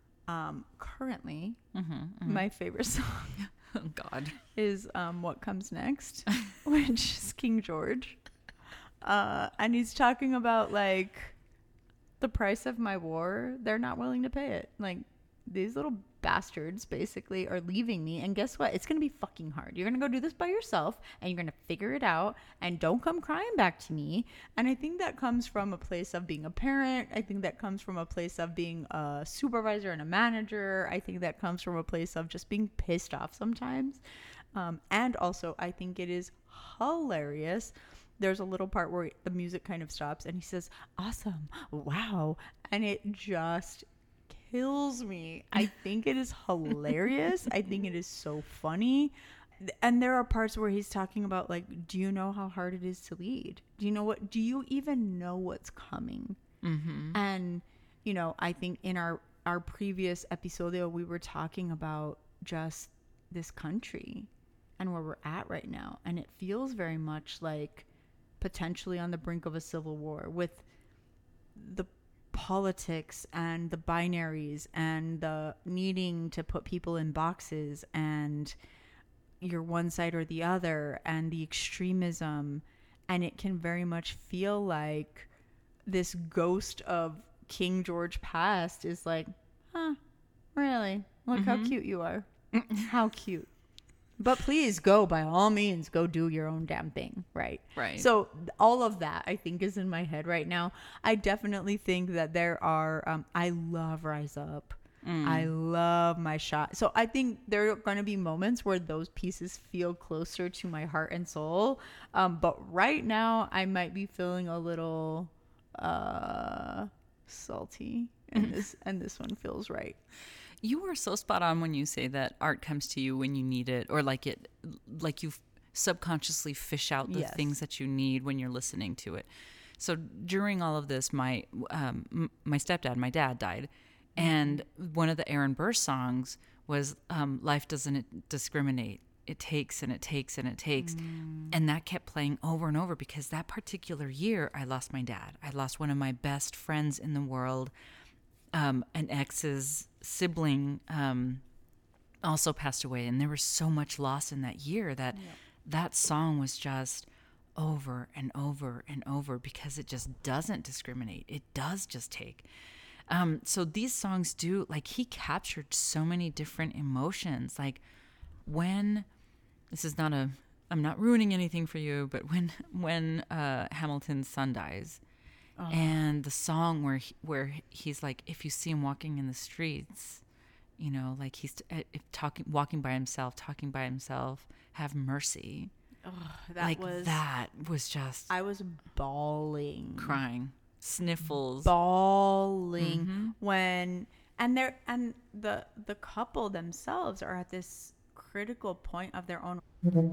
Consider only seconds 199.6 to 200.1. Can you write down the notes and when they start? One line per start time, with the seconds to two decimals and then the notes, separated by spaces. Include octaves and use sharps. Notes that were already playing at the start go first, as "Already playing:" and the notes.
199.83 F3
199.94 E3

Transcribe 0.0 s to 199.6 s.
um, currently, my favorite song Oh God. is um, What Comes Next, which is King George. Uh, and he's talking about like the price of my war. They're not willing to pay it. Like these little bastards basically are leaving me. And guess what? It's going to be fucking hard. You're going to go do this by yourself and you're going to figure it out and don't come crying back to me. And I think that comes from a place of being a parent. I think that comes from a place of being a supervisor and a manager. I think that comes from a place of just being pissed off sometimes. Um, and also, I think it is hilarious. There's a little part where the music kind of stops and he says, Awesome, wow. And it just kills me. I think it is hilarious. I think it is so funny. And there are parts where he's talking about, like, do you know how hard it is to lead? Do you know what? Do you even know what's coming? Mm-hmm. And you know, I think in our our previous episodio we were talking about just this country and where we're at right now, and it feels very much like potentially on the brink of a civil war with the politics and the binaries and the needing to put people in boxes and you're one side or the other and the extremism and it can very much feel like this ghost of King George past is like, huh, really? Look how mm-hmm. cute you are. how cute. But please go by all means, go do your own damn thing, right? Right. So all of that I think is in my head right now. I definitely think that there are. Um, I love Rise Up. I love my shot. So I think there are going to be moments where those pieces feel closer to my heart and soul. Um, but right now, I might be feeling a little uh, salty, and this and this one feels right. You are so spot on when you say that art comes to you when you need it, or like it, like you subconsciously fish out the Yes. things that you need when you're listening to it. So during all of this, my um, my stepdad, my dad died, and one of the Aaron Burr songs was um, "Life Doesn't Discriminate." It takes and it takes and it takes, and that kept playing over and over because that particular year I lost my dad. I lost one of my best friends in the world um, an ex's sibling um, also passed away, and there was so much loss in that year that that song was just over and over and over because it just doesn't discriminate. It does just take. Um, so these songs do like he captured so many different emotions. Like when this is not a I'm not ruining anything for you, but when when uh, Hamilton's son dies, and the song where he, where he's like, if you see him walking in the streets, you know, like he's uh, if talking, walking by himself, talking by himself, have mercy. That like was that was just I was bawling. crying, sniffles. bawling Mm-hmm. when and they're and the the couple themselves are at this critical point of their own